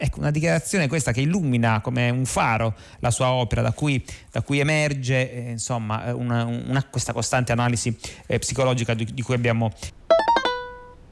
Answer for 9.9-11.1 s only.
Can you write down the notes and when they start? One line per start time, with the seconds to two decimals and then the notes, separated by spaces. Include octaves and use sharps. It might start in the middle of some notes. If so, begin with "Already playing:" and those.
10.10 E5
10.19 A5
10.28 A#5
10.36 C5
10.45 B4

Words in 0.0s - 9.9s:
Ecco, una dichiarazione questa che illumina come un faro la sua opera, da cui, da cui emerge eh, insomma, una, una, questa costante analisi eh, psicologica di, di cui abbiamo,